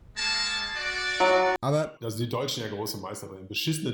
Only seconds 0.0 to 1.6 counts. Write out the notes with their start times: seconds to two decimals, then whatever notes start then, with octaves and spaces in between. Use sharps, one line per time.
0.17 G#3 A#3 A5
0.75 F#4 D5
1.20 F#3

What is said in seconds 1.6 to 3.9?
Aber sind die Deutschen ja große Meister drin. Beschissene